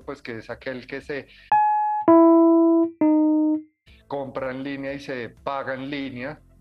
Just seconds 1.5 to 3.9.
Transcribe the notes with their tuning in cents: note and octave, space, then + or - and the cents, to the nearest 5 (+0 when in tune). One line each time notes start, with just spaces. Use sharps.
G#5 +30
E4 +10
D#4 -20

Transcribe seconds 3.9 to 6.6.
compra en línea y se paga en línea,